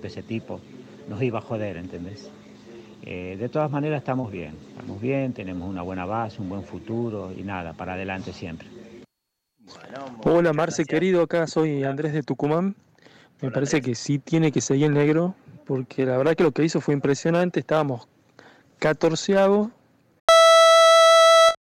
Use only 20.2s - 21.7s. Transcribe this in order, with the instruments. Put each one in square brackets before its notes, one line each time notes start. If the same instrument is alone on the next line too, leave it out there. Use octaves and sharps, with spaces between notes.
[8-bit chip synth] E5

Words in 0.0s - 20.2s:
que ese tipo nos iba a joder, ¿entendés? Eh, de todas maneras estamos bien, estamos bien, tenemos una buena base, un buen futuro y nada, para adelante siempre. Hola Marce querido, acá soy Andrés de Tucumán. Me parece que sí tiene que seguir el negro, porque la verdad que lo que hizo fue impresionante, estábamos catorceavos